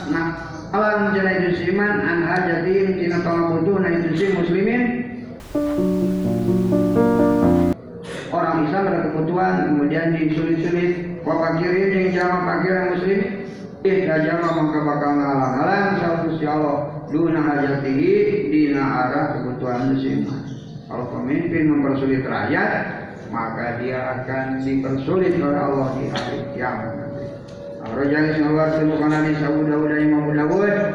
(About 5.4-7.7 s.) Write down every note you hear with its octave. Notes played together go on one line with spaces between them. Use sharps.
D4
F#3
F#3
A#2
F#3
D4
A#3
D4
F2